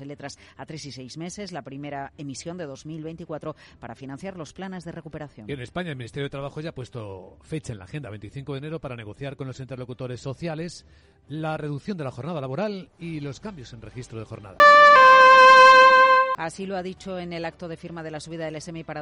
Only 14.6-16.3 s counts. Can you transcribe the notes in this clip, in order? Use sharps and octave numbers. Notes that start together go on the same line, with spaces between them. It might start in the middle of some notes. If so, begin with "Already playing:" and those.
Already playing: D5
C5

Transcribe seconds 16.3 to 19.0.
Así lo ha dicho en el acto de firma de la subida del SMI para